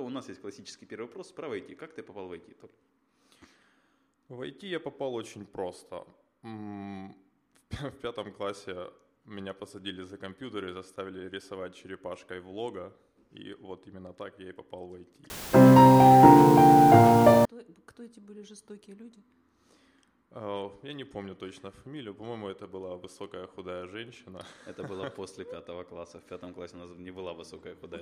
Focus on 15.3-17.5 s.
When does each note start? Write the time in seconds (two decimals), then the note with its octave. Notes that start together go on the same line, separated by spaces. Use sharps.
15.53 C3 G3 C4 C5
15.76 A#5
16.00 G5
16.23 D3 F3 A#3 A#5
16.57 G5
16.92 A#2 A#3 F5
17.26 D5